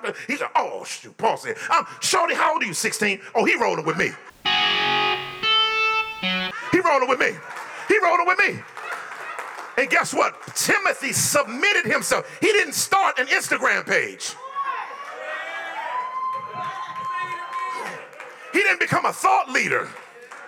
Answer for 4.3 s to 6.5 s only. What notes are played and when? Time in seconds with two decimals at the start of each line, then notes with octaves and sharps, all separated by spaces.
4.46 F#4 G#4
5.43 A4
6.23 F#3